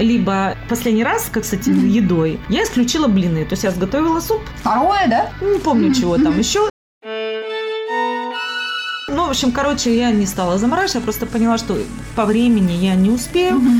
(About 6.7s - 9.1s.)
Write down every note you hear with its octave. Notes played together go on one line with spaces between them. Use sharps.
A3
A4 A5
B3 A#5
E6 F#6